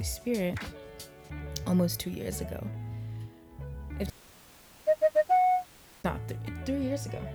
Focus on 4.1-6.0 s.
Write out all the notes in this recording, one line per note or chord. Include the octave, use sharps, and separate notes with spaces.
D#5
D#5
D#5
F#5